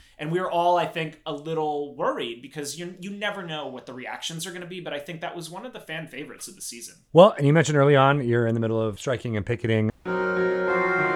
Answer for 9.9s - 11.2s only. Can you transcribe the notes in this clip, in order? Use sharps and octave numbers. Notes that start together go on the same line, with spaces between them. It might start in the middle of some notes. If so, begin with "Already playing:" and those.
F#3 C4 D#4 A#4
F#3
F3 C4 F#4 C5 F5
D#3